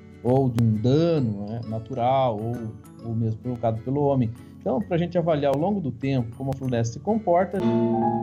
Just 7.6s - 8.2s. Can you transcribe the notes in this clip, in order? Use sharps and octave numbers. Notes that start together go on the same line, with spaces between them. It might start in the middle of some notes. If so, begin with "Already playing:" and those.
Already playing: A#2 F3 A3 A5
G5
G#5